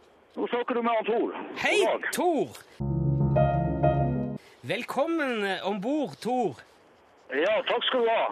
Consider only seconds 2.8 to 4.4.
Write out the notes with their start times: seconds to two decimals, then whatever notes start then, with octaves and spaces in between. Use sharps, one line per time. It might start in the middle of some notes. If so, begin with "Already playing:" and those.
Already playing: C#2
2.89 E3
3.05 C#3
3.20 C#2
3.36 C#2 D#5 F5
3.52 E3
3.67 C#3
3.83 C#2 D#5 F5
4.00 B3
4.16 G#3